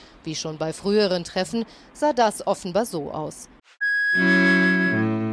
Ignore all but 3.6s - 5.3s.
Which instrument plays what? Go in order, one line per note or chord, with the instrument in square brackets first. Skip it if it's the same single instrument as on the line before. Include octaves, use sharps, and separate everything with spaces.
[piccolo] G#6
[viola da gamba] F#3 C#4 E4
A2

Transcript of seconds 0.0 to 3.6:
Wie schon bei früheren Treffen sah das offenbar so aus.